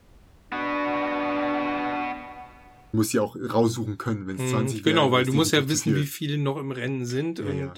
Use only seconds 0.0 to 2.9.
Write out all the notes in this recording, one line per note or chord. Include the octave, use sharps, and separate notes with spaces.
B3 D4 F#4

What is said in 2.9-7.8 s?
musst sie auch raussuchen können, wenn es Mhm, 20 Genau, wären, weil du musst ja wissen, viel. wie viele noch im Rennen sind Ja, und